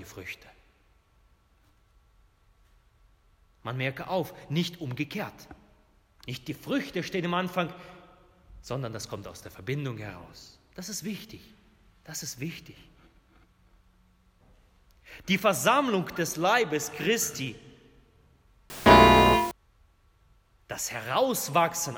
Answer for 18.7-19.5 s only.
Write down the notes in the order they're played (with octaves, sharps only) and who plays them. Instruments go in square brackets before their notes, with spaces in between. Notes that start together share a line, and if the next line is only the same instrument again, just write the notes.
[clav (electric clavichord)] B1 F#2 G#3 [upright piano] A3 G4 [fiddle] F4 [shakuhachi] B5